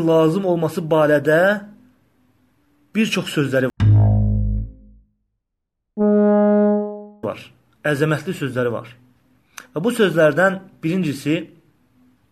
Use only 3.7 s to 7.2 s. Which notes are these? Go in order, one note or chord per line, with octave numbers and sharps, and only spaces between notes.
G#1
G#3